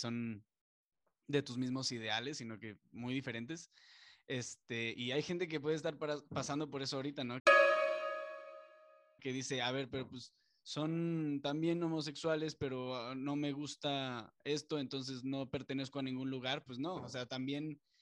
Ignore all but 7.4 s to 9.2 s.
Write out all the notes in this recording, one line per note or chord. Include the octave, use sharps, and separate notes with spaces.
C#5 D#5